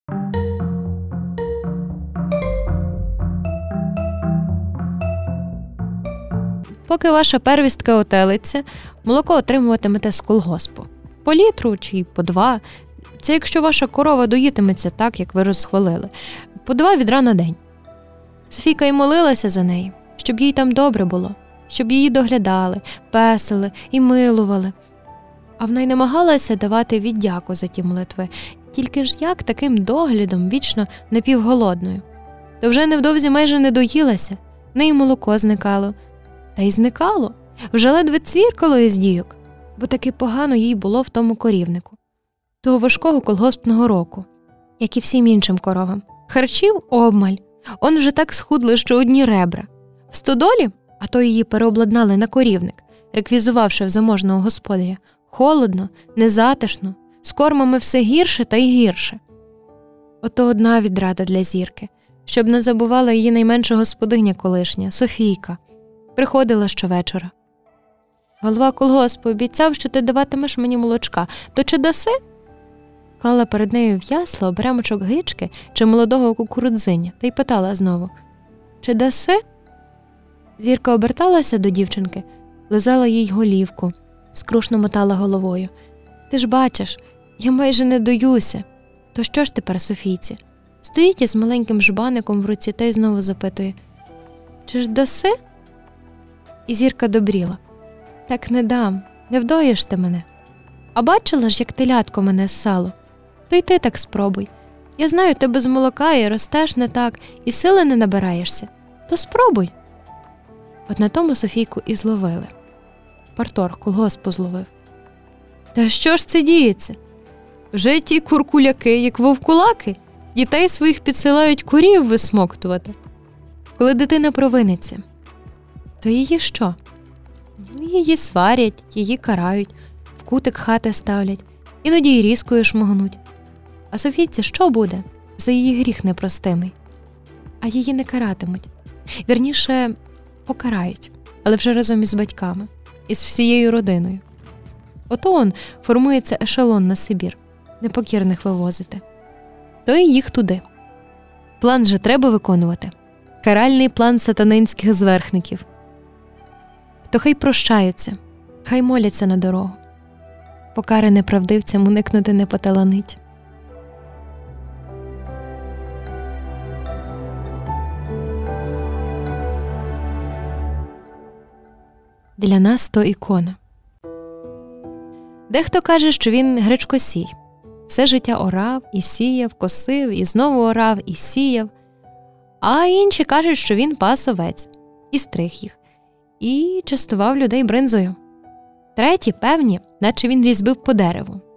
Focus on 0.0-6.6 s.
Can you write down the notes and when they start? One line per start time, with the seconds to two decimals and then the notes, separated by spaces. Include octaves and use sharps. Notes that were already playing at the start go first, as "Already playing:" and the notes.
0.09 D3 G3
0.34 F2 A#4
0.60 C3 F3
0.86 F2
1.11 C3 F3
1.38 D2 A#4
1.64 D3 F3
1.90 D2
2.16 D3 F3
2.32 D5
2.42 G1 C5
2.67 F2 D3 F3
2.94 G1
3.19 F2 D3 F3
3.45 E2 E5
3.71 E3 G3
3.97 E2 E5
4.22 E3 G3
4.49 F2
4.75 C3 F3
5.01 F2 E5
5.27 C3 F3
5.53 A#1
5.79 A2 F3
6.04 A#1 D5
6.31 A2 F3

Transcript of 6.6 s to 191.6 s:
Поки ваша первістка отелиться, молоко отримуватимете з колгоспу по літру чи по два. Це якщо ваша корова доїтиметься так, як ви розхвалили, по два відра на день. Софійка й молилася за неї, щоб їй там добре було, щоб її доглядали, песили і милували, А вона й намагалася давати віддяку за ті молитви, тільки ж як таким доглядом вічно напівголодною. То вже невдовзі майже не доїлася, в неї молоко зникало, та й зникало, вже ледве цвіркало із дійок, бо таки погано їй було в тому корівнику, того важкого колгоспного року, як і всім іншим коровам. Харчів обмаль, он вже так схудли, що одні ребра. В стодолі, а то її переобладнали на корівник, реквізувавши в заможного господаря, холодно, незатишно, з кормами все гірше та й гірше. Ото одна відрада для зірки, щоб не забувала її найменша господиня колишня, Софійка, приходила щовечора. Голова колгоспу обіцяв, що ти даватимеш мені молочка, то чи даси? Клала перед нею в ясла оберемочок гички чи молодого кукурудзиня та й питала знову Чи даси? Зірка оберталася до дівчинки, лизала їй голівку, скрушно мотала головою. Ти ж бачиш, я майже не доюся. То що ж тепер, Софійці? Стоїть із маленьким жбаником в руці та й знову запитує Чи ж даси? І зірка добріла. Так не дам, не вдоїш ти мене. А бачила ж, як телятко мене ссало? То й ти так спробуй. Я знаю, ти без молока і ростеш не так, і сили не набираєшся. То спробуй. От на тому Софійку і зловили. Парторг колгоспу зловив. Та що ж це діється? Вже ті куркуляки, як вовкулаки, дітей своїх підсилають курів висмоктувати. Коли дитина провиниться, то її що? Ну, Її сварять, її карають, в кутик хати ставлять, іноді й різкою шмогнуть. А Софійці що буде за її гріх непростимий? А її не каратимуть. Вірніше, покарають, але вже разом із батьками, із всією родиною. Ото он формується ешелон на Сибір, непокірних вивозити. То й їх туди. План же треба виконувати каральний план сатанинських зверхників. То хай прощаються, хай моляться на дорогу. Покари неправдивцям уникнути не поталанить. Для нас то ікона. Дехто каже, що він гречкосій. Все життя орав і сіяв, косив, і знову орав і сіяв, а інші кажуть, що він пас овець і стриг їх, і частував людей бринзою. Треті, певні, наче він різьбив по дереву,